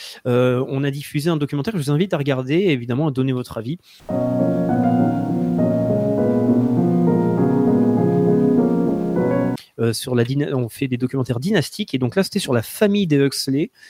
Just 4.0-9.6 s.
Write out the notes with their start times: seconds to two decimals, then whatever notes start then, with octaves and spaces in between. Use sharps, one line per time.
4.09 B2 F#3 C#4 D#5
4.39 F3 A#3 C#4
4.69 A#2 F3 B3 F#5
4.83 F5
4.99 D#3 F#3 C#4
5.29 F3 B3
5.58 A#2 F#3 C#4 D#5
5.88 C#3 G#3 C#4
6.17 A#2 G#3 B3 B4
6.48 B2 A#3 C#4
6.77 F3 B3
7.07 A#2 F3 G#3 A#4
7.37 C#3 F#3 B3 G#4
7.67 A#2 G#3 B3
7.96 C#3 F3 B3 G#4
8.26 C#3 G#3 B3
8.56 F3 A#3 C#4
8.86 F3 G#3 C#4
9.16 B2 F#3 C#4 B4
9.31 C#5